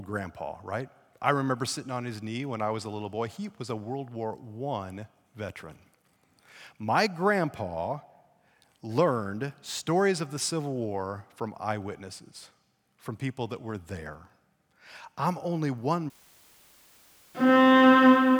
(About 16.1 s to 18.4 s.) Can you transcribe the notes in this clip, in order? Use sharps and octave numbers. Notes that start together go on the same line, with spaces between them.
C4